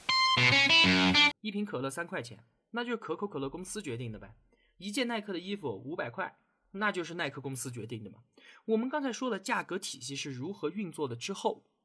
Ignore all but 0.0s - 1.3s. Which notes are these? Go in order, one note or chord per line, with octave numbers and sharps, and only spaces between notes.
C6
B2
C#4
E4
F#2
D4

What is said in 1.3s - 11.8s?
一瓶可乐三块钱，那就是可口可乐公司决定的呗。一件耐克的衣服五百块，那就是耐克公司决定的嘛。我们刚才说了价格体系是如何运作的之后，